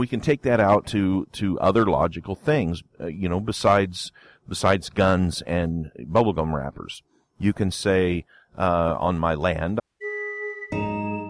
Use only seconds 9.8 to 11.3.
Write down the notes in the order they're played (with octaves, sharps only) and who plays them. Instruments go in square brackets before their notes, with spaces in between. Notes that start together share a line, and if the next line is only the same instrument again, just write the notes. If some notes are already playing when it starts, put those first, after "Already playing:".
[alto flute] G#4 [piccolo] B6
[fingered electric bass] G#2 F#3 G#3 [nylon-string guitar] D#4 [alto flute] G#4 [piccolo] E7